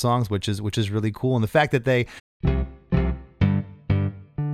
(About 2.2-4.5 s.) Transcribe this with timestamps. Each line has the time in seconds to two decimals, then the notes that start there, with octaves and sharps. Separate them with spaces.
2.43 C2 C3 F3
2.92 C2 C3 F3
3.41 G2 D3 G3
3.89 G2 D3 G3
4.38 D3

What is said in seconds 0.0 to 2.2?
songs, which is which is really cool. And the fact that they